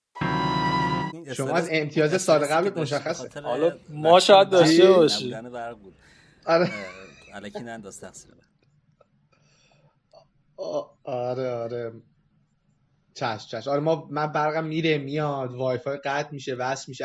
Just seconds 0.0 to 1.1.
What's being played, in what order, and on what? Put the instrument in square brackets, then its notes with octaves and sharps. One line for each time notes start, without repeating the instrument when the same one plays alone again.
[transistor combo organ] D2 C3 F3 [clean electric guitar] D#3 F#3 C4 [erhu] B5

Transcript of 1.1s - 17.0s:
این شما از امتیاز سال قبل مشخصه. حالا ما شاید داشته باشیم. برق بود. آره. الکی ننداز تقصیر آره آره. چش چش آره ما من برقم میره میاد وای فای قطع میشه وصل میشه.